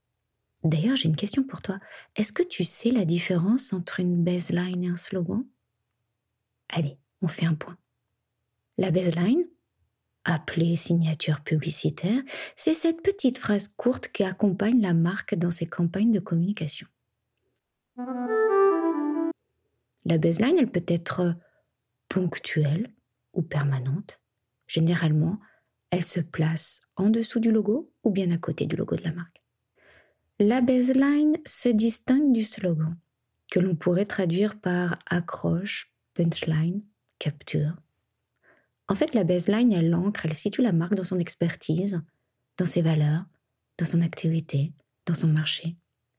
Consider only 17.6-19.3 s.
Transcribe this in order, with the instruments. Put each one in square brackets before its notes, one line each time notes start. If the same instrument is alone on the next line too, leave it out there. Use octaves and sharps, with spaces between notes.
[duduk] B3
C4
B3
A4
G4
E4
E4
D4
E4